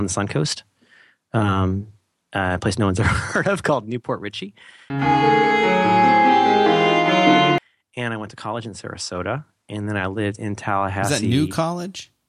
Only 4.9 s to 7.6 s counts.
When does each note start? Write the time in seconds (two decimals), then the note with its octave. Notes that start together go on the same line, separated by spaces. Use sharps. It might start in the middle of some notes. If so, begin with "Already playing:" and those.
Already playing: C#3
5.01 D#2 G#4
5.22 A3
5.43 A3
5.63 F#3
5.84 A2
6.04 C4
6.25 C4 G4
6.46 G#3
6.65 E3 F4
6.85 D#4
7.06 F#3 F4
7.26 D3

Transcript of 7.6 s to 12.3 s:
And I went to college in Sarasota. And then I lived in Tallahassee. Is that New College?